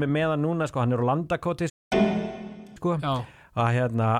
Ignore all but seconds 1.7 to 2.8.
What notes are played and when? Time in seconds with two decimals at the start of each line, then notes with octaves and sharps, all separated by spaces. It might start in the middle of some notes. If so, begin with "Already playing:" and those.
1.92 G2 B2 F3 F#3 G#3 A3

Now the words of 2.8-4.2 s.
sko já, að hérna,